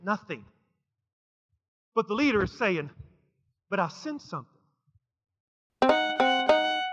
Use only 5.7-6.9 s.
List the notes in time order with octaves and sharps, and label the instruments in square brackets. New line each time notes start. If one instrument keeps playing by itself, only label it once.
[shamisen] C4
[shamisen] D#4 [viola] F#5
[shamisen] C4 [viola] F#5
[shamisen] D#4 [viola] F#5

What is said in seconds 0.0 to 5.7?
nothing. But the leader is saying, but I sense something.